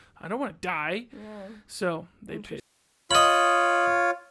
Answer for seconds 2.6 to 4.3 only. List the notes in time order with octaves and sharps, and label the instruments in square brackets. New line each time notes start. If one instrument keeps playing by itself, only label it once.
[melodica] F4 C#5 [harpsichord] D#5 B5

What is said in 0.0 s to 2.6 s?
I don't want to die." yeah. So they pay.